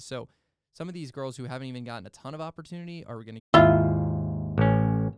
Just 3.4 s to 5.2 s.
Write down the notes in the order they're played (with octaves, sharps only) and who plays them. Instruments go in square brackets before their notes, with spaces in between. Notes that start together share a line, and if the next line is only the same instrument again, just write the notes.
[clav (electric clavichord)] D#2 G#2 [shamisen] E4 F4
[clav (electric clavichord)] A1 C#4